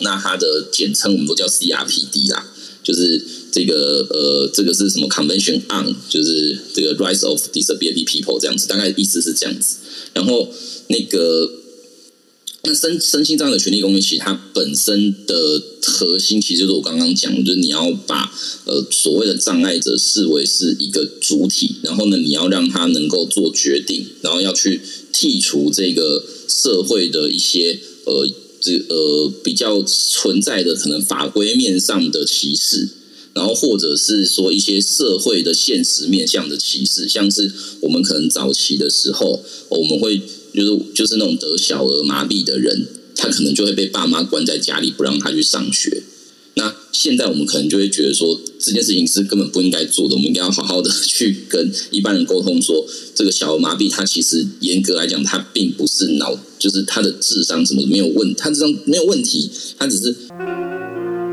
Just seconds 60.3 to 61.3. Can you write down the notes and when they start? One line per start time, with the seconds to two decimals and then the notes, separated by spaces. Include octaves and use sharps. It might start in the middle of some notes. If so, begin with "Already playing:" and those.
Already playing: F3
60.40 F#4
60.47 C#4 F4
60.71 A#2 F#4
60.96 F3 F4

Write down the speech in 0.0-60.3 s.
那它的简称我们都叫 CRPD 啦，就是这个呃，这个是什么 Convention on，就是这个 Rights of Disability People 这样子，大概意思是这样子。然后那个。那身身心障碍的权利公约，其实它本身的核心，其实就是我刚刚讲，就是你要把呃所谓的障碍者视为是一个主体，然后呢，你要让他能够做决定，然后要去剔除这个社会的一些呃这呃比较存在的可能法规面上的歧视，然后或者是说一些社会的现实面向的歧视，像是我们可能早期的时候，我们会。就是就是那种得小儿麻痹的人，他可能就会被爸妈关在家里，不让他去上学。那现在我们可能就会觉得说，这件事情是根本不应该做的。我们应该要好好的 去跟一般人沟通，说这个小儿麻痹，他其实严格来讲，他并不是脑，就是他的智商什么没有问，他智商没有问题，他只是